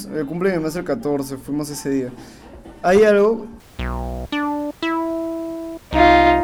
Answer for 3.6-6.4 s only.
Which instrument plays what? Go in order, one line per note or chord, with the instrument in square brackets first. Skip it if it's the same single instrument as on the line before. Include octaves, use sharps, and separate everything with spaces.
[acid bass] B1
D4
E4
[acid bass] C2 [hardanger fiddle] D#4 F4